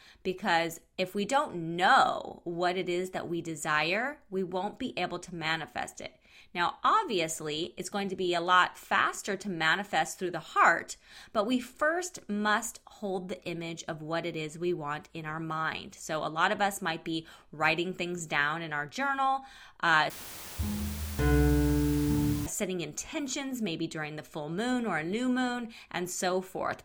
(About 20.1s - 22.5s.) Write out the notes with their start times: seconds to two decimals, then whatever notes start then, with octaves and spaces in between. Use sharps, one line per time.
20.59 D#2 G#3
21.19 C2 D3
22.08 D1 A#1 A3